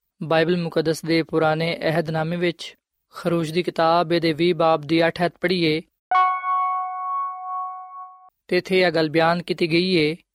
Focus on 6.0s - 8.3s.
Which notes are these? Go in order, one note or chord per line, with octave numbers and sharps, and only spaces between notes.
F#5 C#6